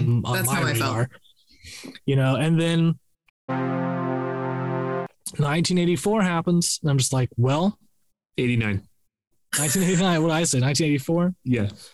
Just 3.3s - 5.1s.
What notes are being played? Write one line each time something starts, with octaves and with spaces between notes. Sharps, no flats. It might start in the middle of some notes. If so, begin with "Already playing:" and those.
C3 F3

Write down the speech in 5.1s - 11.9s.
1984 happens, and I'm just like, well, 89. 1989. what did I say? 1984. Yeah.